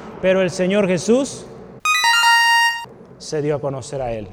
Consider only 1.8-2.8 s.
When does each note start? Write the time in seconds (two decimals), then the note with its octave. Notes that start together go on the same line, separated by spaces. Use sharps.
1.85 D#6
1.95 B6
2.04 A#5
2.13 F6
2.23 A#5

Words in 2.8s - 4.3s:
se dio a conocer a él.